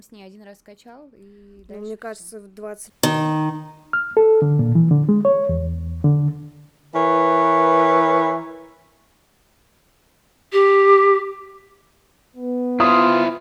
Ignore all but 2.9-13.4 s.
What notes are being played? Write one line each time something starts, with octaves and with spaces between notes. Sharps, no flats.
D#3
F6
A4
D3
A#2
E3
D3
G#3
C#5
E2
D3
E3 A#4 B4 C#5
G4
B3
E4 F4 C5 D#6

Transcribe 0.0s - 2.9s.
сне. Один раз скачал и дальше. Ну, мне кажется, 20